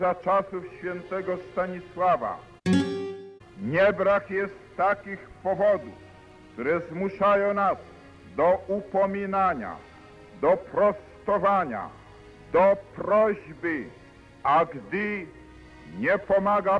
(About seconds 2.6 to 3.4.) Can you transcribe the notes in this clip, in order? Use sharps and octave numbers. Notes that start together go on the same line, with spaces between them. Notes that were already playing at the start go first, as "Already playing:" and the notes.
F#3
C#4
G4